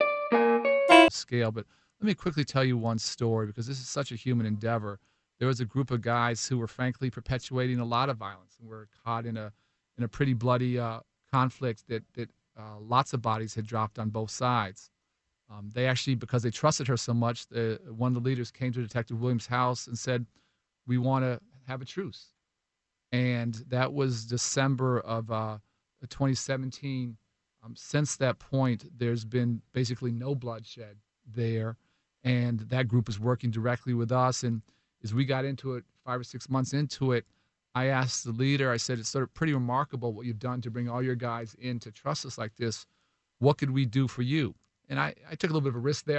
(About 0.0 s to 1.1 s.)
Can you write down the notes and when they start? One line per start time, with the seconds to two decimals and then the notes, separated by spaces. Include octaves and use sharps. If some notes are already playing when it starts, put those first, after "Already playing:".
0.01 D5
0.32 A#3 A#4 G#5
0.65 C#5
0.89 E4 F4